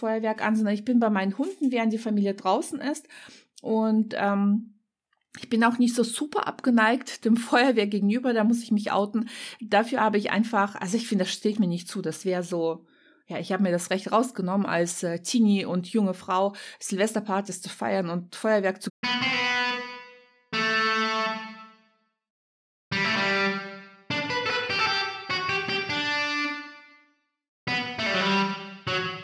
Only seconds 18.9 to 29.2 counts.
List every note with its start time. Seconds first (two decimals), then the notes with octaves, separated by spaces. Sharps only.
19.04 B3
19.22 C4
19.34 B3
20.54 A3
22.92 G3
23.05 A3
23.17 G3
24.11 D4
24.30 B4
24.46 A4
24.50 B4
24.70 G4
24.79 A4
24.87 G4
25.30 F#4
25.49 G4
25.69 G4
25.90 D4
27.68 B3
27.99 A3
28.06 G3
28.14 F#3
28.20 G3
28.88 F#3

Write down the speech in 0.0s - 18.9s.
Feuerwerk an, sondern ich bin bei meinen Hunden, während die Familie draußen ist. Und ähm, ich bin auch nicht so super abgeneigt dem Feuerwehr gegenüber, da muss ich mich outen. Dafür habe ich einfach, also ich finde, das steht mir nicht zu. Das wäre so, ja, ich habe mir das Recht rausgenommen, als äh, Teenie und junge Frau Silvesterpartys zu feiern und Feuerwerk zu